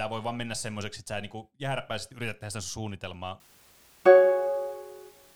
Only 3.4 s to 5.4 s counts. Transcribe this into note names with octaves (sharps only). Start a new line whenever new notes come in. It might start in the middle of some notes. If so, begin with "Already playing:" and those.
F#4 G#4 C#5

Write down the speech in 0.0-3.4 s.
tämä voi vaan mennä semmoiseksi, että sä niinku jääräpäisesti yrität tehdä sitä suunnitelmaa,